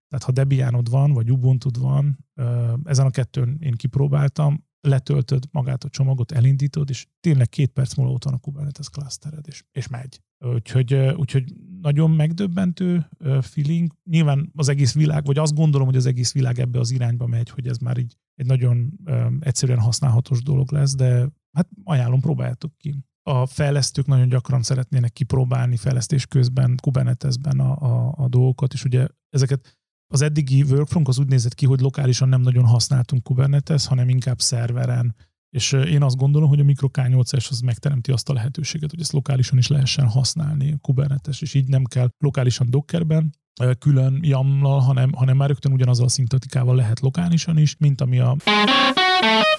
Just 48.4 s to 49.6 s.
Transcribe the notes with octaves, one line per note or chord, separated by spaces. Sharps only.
G#3
C4 C#5
F#4
A3
D#5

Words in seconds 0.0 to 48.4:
Tehát ha Debianod van, vagy ubuntu van, ezen a kettőn én kipróbáltam, letöltöd magát a csomagot, elindítod, és tényleg két perc múlva ott van a Kubernetes clustered, és, és megy. Úgyhogy, úgyhogy nagyon megdöbbentő feeling. Nyilván az egész világ, vagy azt gondolom, hogy az egész világ ebbe az irányba megy, hogy ez már így egy nagyon egyszerűen használhatós dolog lesz, de hát ajánlom, próbáljátok ki. A fejlesztők nagyon gyakran szeretnének kipróbálni fejlesztés közben, Kubernetesben a, a, a dolgokat, és ugye ezeket az eddigi workflow az úgy nézett ki, hogy lokálisan nem nagyon használtunk Kubernetes, hanem inkább szerveren. És én azt gondolom, hogy a Micro K8-es az megteremti azt a lehetőséget, hogy ezt lokálisan is lehessen használni Kubernetes, és így nem kell lokálisan Dockerben külön jamlal, hanem, hanem már rögtön ugyanazzal a szintetikával lehet lokálisan is, mint ami a,